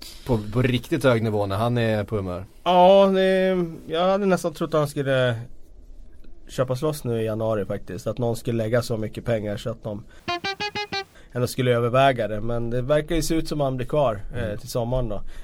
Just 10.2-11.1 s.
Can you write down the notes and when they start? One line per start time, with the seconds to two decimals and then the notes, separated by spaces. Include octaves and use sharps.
10.29 F4
10.45 G4
10.61 G#4
10.76 G#4
10.93 G4